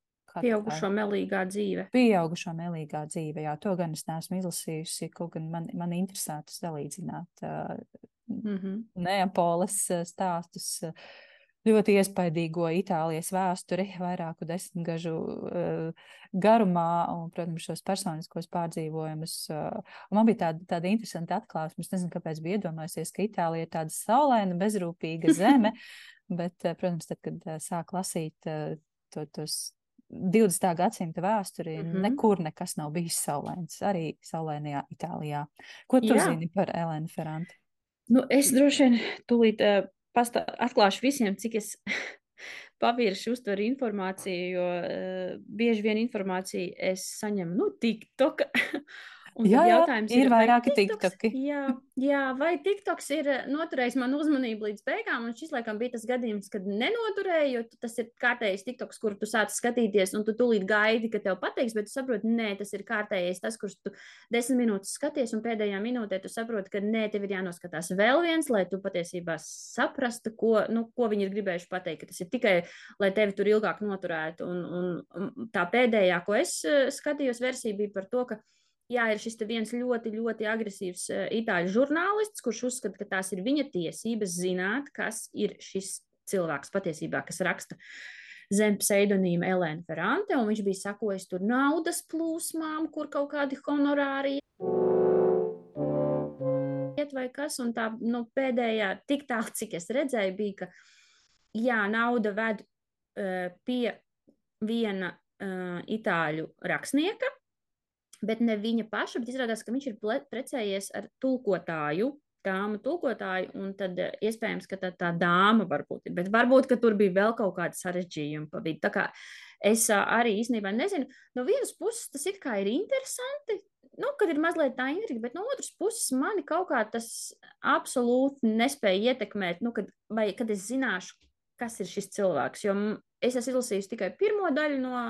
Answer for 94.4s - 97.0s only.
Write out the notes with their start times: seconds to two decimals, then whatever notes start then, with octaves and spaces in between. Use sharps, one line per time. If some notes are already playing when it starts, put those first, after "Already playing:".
94.61 B2 F3 G3 F#4 A4
95.76 D2 D3 C4 D5
96.40 C#3 C5